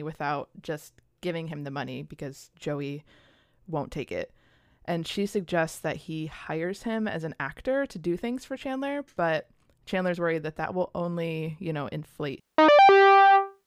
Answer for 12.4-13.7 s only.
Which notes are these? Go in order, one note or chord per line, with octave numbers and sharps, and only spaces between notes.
D#4
D5
G5
G4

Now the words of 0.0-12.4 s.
without just giving him the money because Joey won't take it. And she suggests that he hires him as an actor to do things for Chandler, but Chandler's worried that that will only, you know, inflate